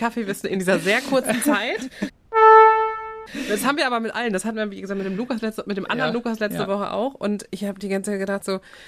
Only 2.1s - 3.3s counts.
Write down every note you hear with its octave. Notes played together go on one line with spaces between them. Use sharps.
A4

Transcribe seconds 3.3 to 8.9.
Das haben wir aber mit allen. Das hatten wir, wie gesagt, mit dem Lukas letzte, mit dem anderen Ja, Lukas letzte ja. Woche auch. Und ich habe die ganze Zeit gedacht so,